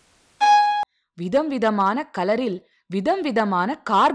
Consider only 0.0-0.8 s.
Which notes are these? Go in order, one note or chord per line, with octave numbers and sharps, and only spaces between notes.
G#5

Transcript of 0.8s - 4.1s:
விதம் விதமான கலரில் விதம் விதமான கார்